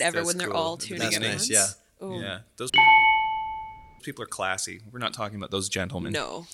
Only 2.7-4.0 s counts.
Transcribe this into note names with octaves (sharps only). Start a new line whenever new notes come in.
A5 C#7 F#7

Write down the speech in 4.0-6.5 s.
people are classy. We're not talking about those gentlemen. No,